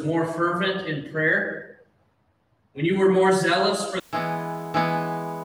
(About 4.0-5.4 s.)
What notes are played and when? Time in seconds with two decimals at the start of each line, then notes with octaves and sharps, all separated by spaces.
4.13 E3 G#3 B3
4.74 E3 G#3 B3